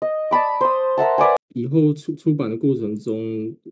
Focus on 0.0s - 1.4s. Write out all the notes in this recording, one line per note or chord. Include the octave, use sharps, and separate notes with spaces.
D#5
D5 A5 B5 D6
C5 D#6
A#4 E5 F#5 A5
B4 D5 F#5 G#5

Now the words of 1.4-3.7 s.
以后出出版的过程中，